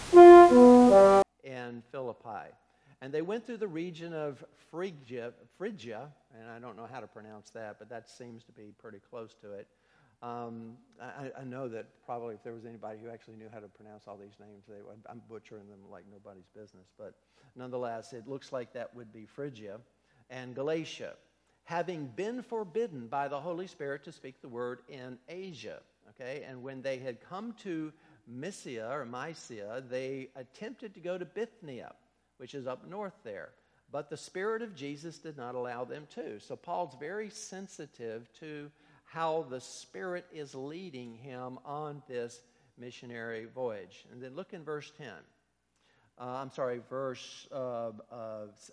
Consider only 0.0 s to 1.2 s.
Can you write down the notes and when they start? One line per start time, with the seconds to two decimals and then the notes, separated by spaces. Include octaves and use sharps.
0.14 F4
0.51 B3
0.91 G3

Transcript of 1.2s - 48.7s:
in Philippi. And they went through the region of Phrygia, Phrygia, and I don't know how to pronounce that, but that seems to be pretty close to it. Um, I, I, know that probably if there was anybody who actually knew how to pronounce all these names, they, I'm butchering them like nobody's business. But nonetheless, it looks like that would be Phrygia and Galatia, having been forbidden by the Holy Spirit to speak the word in Asia. Okay, and when they had come to Mysia or Mysia, they attempted to go to Bithynia, which is up north there. But the Spirit of Jesus did not allow them to. So Paul's very sensitive to how the Spirit is leading him on this missionary voyage. And then look in verse 10. Uh, I'm sorry, verse uh, uh,